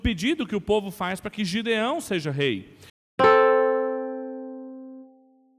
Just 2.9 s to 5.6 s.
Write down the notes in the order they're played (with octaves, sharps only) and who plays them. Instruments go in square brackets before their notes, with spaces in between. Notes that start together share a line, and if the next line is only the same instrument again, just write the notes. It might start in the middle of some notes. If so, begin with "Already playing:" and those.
[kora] C4 A4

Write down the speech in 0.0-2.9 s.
pedido que o povo faz para que Gideão seja rei.